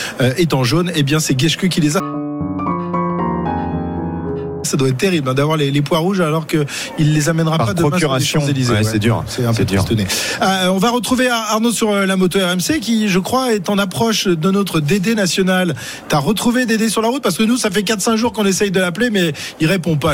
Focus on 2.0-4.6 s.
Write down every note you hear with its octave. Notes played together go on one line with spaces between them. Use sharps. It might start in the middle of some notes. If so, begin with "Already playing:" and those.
Already playing: D3 C#6 D#6
D3
F#2
D6
F3 B5 C#6
F3 B5 C#6
C#6
D#2 A#5 C6
F2 G#5 A#5
F2
E3
C#3